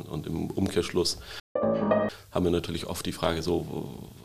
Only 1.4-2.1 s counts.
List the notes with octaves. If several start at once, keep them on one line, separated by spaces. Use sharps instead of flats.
D5
A1 C#5
G#2
D#5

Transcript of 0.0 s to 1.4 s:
Und im Umkehrschluss